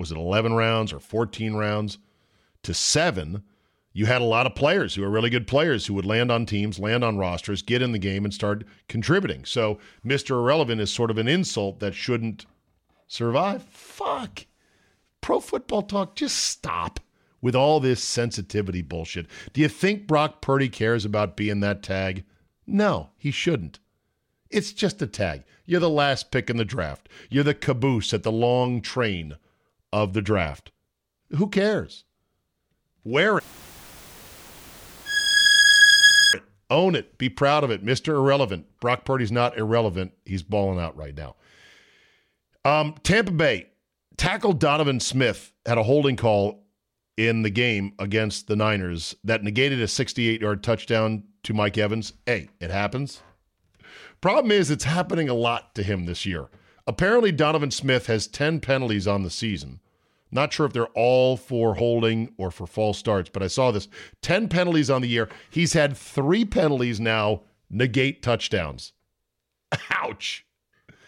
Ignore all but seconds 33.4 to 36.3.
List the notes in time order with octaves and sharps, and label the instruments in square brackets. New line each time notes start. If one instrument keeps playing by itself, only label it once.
[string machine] G#6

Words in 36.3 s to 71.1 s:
it. Own it. Be proud of it. Mr. Irrelevant. Brock Purdy's not irrelevant. He's balling out right now. Um, Tampa Bay tackle Donovan Smith had a holding call in the game against the Niners that negated a 68 yard touchdown to Mike Evans. Hey, it happens. Problem is, it's happening a lot to him this year. Apparently, Donovan Smith has 10 penalties on the season. Not sure if they're all for holding or for false starts, but I saw this 10 penalties on the year. He's had three penalties now negate touchdowns. Ouch.